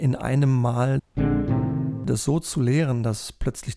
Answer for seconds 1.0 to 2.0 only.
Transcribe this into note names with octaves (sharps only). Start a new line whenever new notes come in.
A#1 D3 G#3 C4
A2 C3 D#3